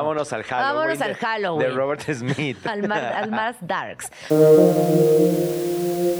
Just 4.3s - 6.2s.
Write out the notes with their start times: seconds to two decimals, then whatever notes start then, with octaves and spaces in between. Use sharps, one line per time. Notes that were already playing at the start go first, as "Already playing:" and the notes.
Already playing: D#3
4.57 F3
4.89 D#3
5.19 F3